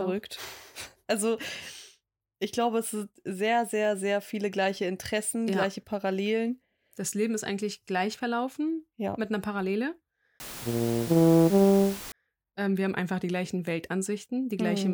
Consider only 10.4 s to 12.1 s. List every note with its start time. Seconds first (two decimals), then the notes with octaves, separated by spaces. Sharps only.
10.63 A#2
11.07 E3
11.51 G3